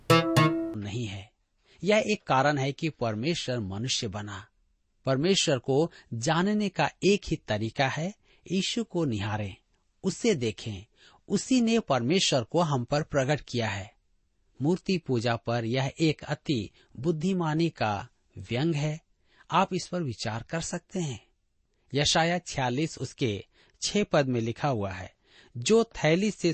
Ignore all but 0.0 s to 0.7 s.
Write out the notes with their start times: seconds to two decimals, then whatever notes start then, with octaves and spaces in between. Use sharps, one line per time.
0.10 E3
0.37 D#3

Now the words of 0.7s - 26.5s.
नहीं है। यह एक कारण है कि परमेश्वर मनुष्य बना। परमेश्वर को जानने का एक ही तरीका है, यीशु को निहारें। उसे देखें। उसी ने परमेश्वर को हम पर प्रकट किया है। मूर्ति पूजा पर यह एक अति बुद्धिमानी का व्यंग है। आप इस पर विचार कर सकते हैं। यशाया छियालीस उसके छह पद में लिखा हुआ है, जो थैली से